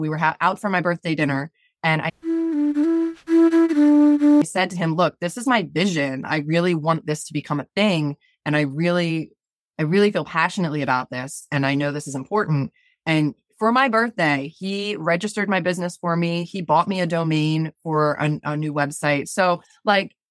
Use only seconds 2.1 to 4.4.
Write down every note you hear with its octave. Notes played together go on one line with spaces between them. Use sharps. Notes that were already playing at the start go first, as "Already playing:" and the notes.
E4
D4
D4
E4
E4
E4
E4
D4
D4